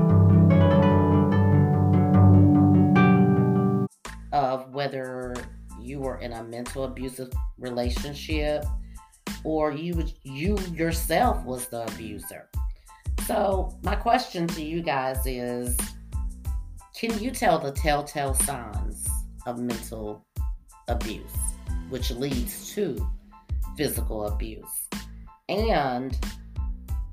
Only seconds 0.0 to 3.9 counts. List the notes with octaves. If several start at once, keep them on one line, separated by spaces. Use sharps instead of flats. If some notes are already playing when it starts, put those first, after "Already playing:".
Already playing: E3 G3 A4 B4
G2
E3 G3
F#2 C#5
B4
D3 G3 A4
B4
F#2
D3 G3
G2 A4
D3 F#3
G2
D3 F#3
G2
F#3
G2
F#3
B2 G4
G3
B2
G3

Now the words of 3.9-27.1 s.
of whether you were in a mental abusive relationship or you you yourself was the abuser. So, my question to you guys is can you tell the telltale signs of mental abuse, which leads to physical abuse? And